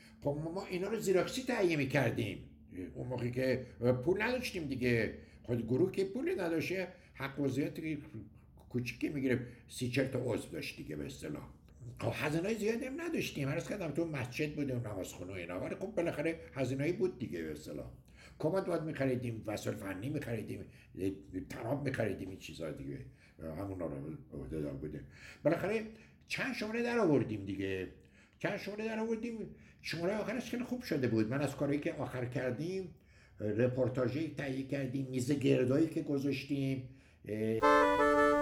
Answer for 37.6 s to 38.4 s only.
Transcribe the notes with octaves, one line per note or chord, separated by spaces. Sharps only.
D4 A4 C5
B4
D4 A4
A4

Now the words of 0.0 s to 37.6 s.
خب ما اینا رو زیراکسی تهیه می‌کردیم. اون موقعی که پول نداشتیم دیگه. خود گروه که پول نداشته حق وضعیت کوچیکی می‌گیره سی چل تا عضو داشت دیگه به اصطلاح. خب هزینه زیادی هم نداشتیم. عرض کردم تو مسجد بودیم نمازخونه و اینا. ولی خب بالاخره هزینه بود دیگه به اصطلاح. کمد باید میخریدیم وسایل فنی میخریدیم تناب میخریدیم این چیزا دیگه. همون رو دار بودیم. بالاخره چند شماره در آوردیم دیگه. چند شماره در آوردیم. شماره آخرش خیلی خوب شده بود. من از کاری که آخر کردیم رپورتاجی تهیه کردیم میز گردایی که گذاشتیم.